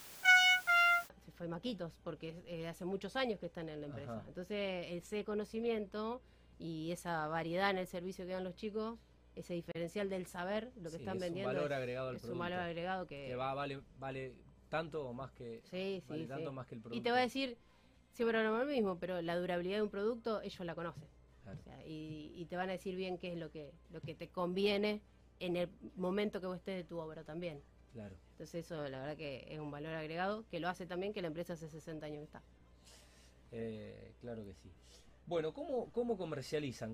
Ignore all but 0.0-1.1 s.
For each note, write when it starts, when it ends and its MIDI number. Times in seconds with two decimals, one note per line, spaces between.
0.25 0.55 78
0.67 0.97 77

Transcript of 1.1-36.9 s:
femaquitos, porque eh, hace muchos años que están en la empresa. Entonces, ese conocimiento y esa variedad en el servicio que dan los chicos, ese diferencial del saber, lo que están vendiendo. Un valor agregado al es un valor agregado que... va, vale, vale tanto o más que... Sí, sí, tanto más que el producto. Y te va a decir, siempre lo mismo, pero la durabilidad de un producto ellos la conocen y, te van a decir bien qué es lo que, lo que te conviene en el momento que vos estés de tu obra también. Claro. Entonces eso la verdad que es un valor agregado que lo hace también que la empresa hace 60 años que está. Eh, claro que sí. Bueno, ¿cómo, ¿cómo comercializan?